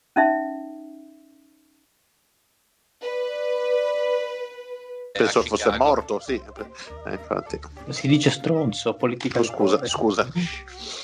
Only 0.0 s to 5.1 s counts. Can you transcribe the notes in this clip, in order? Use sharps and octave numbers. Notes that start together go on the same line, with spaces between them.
C#4 D#4 E5
B4 D5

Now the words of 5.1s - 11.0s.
Penso fosse morto, sì. Eh, infatti. Si dice stronzo, politica. Oh, scusa, scusa.